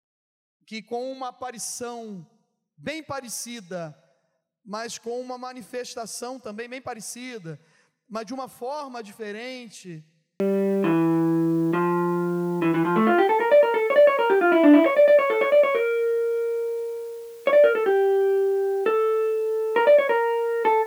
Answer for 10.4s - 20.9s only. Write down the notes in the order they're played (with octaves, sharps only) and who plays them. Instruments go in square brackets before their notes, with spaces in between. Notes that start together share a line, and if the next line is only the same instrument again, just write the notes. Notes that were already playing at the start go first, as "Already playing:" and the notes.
Already playing: [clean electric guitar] G3
E3
F3
E3
E3
F3
A3
F4
G4
A4
A#4
D5
A#4
A4
C#5
D5
C#5
A#4
G4
F4
E4
D4
E4
C#5
D5
D5
C#5
A4
C#5
D5
C#5
A#4
C#5
D5
A#4
A4
G4
A4
A#4
D5
C#5
A#4
A4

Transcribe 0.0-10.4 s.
que com uma aparição bem parecida, mas com uma manifestação também bem parecida, mas de uma forma diferente,